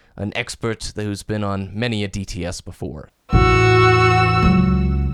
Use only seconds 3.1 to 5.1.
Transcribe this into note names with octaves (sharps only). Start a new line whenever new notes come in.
A1 E2 F#4 E6
C#2 F#3